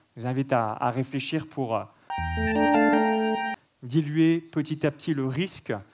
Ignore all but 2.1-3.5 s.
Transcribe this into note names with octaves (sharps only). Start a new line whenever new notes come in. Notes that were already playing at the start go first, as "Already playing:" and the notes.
Already playing: G5 A#5
E2
A3
A5
D4 G5 A#5
A3 F5 A5
A3 G5 A#5